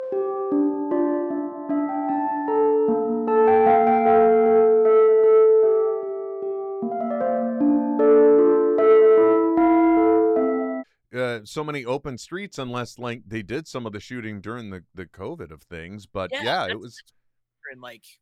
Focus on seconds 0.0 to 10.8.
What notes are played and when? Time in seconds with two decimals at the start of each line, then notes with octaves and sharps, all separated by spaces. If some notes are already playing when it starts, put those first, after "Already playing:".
Already playing: C5
0.12 G4
0.52 D4
0.91 F4 D5
1.30 D4 E5
1.70 D4 E5
1.89 G5
2.09 D4 A5
2.29 A5
2.48 A4 A#5
2.88 A#3
3.27 A4 A5
3.48 G5
3.66 A#3 F5
3.87 G5
4.05 A4 F5
4.46 A4
4.85 A4 E5
5.24 A4
5.63 G4 E5
6.03 G4
6.42 G4
6.82 A#3
6.92 F5
7.01 E5
7.10 D5
7.21 A#3 C5
7.61 D4
7.99 A4 D5
8.39 F4
8.78 A4 E5
9.17 E4
9.57 E4 F5
9.97 A4
10.36 C4 E5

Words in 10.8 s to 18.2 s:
uh, so many open streets unless like they did some of the shooting during the, the COVID of things. But yeah, Yeah, it was And like,